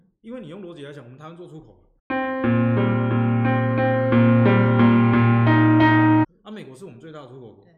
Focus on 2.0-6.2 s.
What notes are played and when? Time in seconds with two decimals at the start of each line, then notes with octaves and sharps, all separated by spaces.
2.10 C4
2.44 A#2
2.77 G3
3.11 A#2
3.45 C4
3.78 C4
4.12 A#2
4.45 G3
4.79 A#2
5.13 A#2
5.47 D#4
5.80 D#4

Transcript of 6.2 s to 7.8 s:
啊，美国是我们最大的出口国。